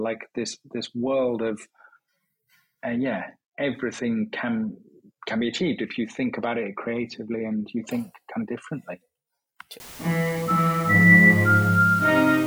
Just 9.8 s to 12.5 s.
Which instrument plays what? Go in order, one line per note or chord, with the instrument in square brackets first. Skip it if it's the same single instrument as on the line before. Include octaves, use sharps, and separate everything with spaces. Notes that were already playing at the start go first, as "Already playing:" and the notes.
[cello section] E3
[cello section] E3 [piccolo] E6
[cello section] G#2 F3 [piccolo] B6
[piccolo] F6
[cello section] C3 D#4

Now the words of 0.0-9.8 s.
Like this, this world of, and uh, yeah, everything can can be achieved if you think about it creatively and you think kind of differently.